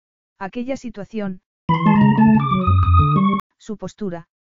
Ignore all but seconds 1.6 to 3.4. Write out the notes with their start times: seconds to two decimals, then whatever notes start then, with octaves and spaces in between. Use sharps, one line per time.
1.69 E3 B5
1.74 C6
1.86 G#3 A5
1.96 A#5
2.01 C#3
2.18 A3 A5
2.35 C#3
2.40 D6
2.51 F#3
2.61 D#6
2.67 F#2
2.83 F2 D#6
2.99 D3
3.16 G3 C#6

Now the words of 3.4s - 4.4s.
su postura,